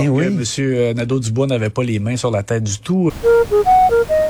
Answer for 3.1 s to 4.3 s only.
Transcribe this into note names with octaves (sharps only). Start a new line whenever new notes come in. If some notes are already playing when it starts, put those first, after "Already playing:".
A#4
G#4
F#5
A#4
D#5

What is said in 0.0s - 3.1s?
eh que M. Nadeau-Dubois n'avait pas les mains sur la tête du tout.